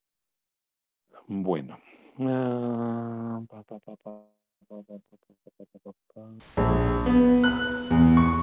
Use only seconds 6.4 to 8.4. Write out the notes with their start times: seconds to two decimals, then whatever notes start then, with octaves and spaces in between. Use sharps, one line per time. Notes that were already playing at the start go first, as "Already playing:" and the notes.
6.57 A#1
7.06 B3
7.44 F#6
7.91 E2
8.17 C#6